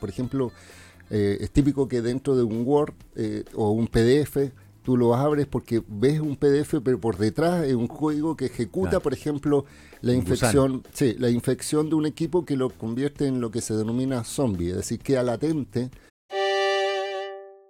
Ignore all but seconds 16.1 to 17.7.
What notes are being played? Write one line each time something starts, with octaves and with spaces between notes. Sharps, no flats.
G4 D5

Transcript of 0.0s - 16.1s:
Por ejemplo, eh, es típico que dentro de un Word eh, o un PDF tú lo abres porque ves un PDF, pero por detrás es un código que ejecuta, por ejemplo, la infección, sí, la infección de un equipo que lo convierte en lo que se denomina zombie, es decir, queda latente